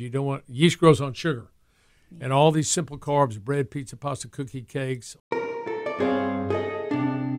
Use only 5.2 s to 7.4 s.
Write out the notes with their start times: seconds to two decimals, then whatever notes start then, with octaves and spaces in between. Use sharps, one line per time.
5.32 A#4
5.67 A4
5.86 D5
5.99 G2 C4 G#4 C5 C#5 F5
6.50 G#4 A4 D#5
6.91 C3 D4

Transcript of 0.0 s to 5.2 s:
you don't want yeast grows on sugar. And all these simple carbs, bread, pizza, pasta, cookie, cakes,